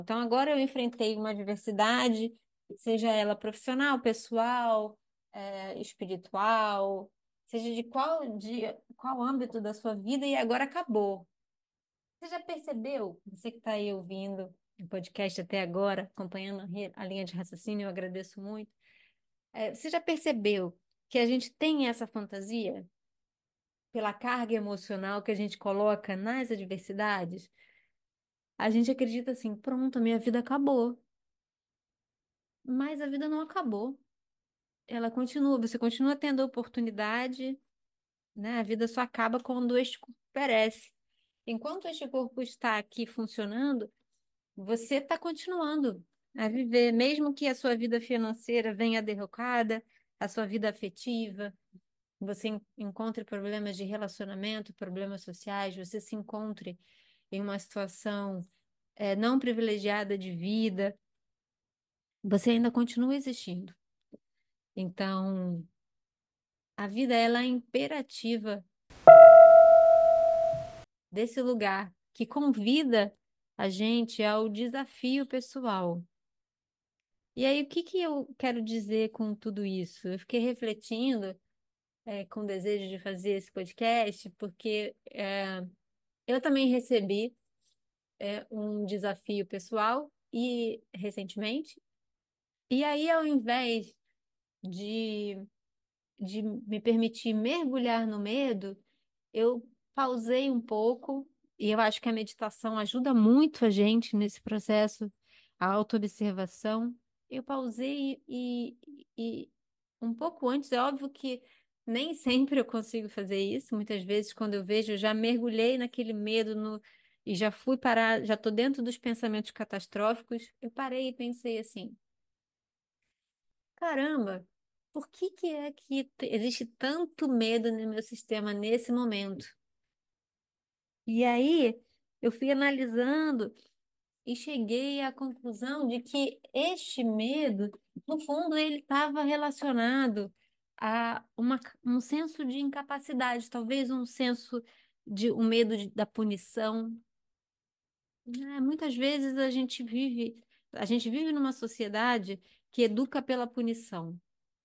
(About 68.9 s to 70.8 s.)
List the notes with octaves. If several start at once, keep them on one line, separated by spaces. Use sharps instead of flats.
E5 F5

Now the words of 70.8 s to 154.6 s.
desse lugar que convida a gente ao desafio pessoal. E aí, o que que eu quero dizer com tudo isso? Eu fiquei refletindo, eh, com o desejo de fazer esse podcast, porque eh, eu também recebi é, um desafio pessoal e recentemente. E aí, ao invés de, de me permitir mergulhar no medo, eu pausei um pouco, e eu acho que a meditação ajuda muito a gente nesse processo, a autoobservação. Eu pausei e, e um pouco antes, é óbvio que nem sempre eu consigo fazer isso. Muitas vezes, quando eu vejo, eu já mergulhei naquele medo no, e já fui parar, já estou dentro dos pensamentos catastróficos. Eu parei e pensei assim: caramba, por que que é que existe tanto medo no meu sistema nesse momento? E aí eu fui analisando e cheguei à conclusão de que este medo, no fundo, ele estava relacionado a uma, um senso de incapacidade, talvez um senso de um medo de- da punição. né? muitas vezes a gente vive, a gente vive numa sociedade que educa pela punição,